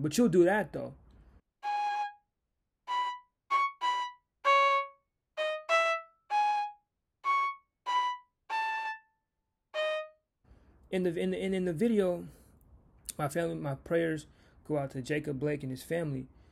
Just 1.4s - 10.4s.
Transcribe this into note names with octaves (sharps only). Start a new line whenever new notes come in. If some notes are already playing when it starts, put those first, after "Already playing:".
G#5
B5
C#6
B5
C#5
D#5
E5
G#5
C#6
B5
A5
D#5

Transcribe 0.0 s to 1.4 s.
But you'll do that though.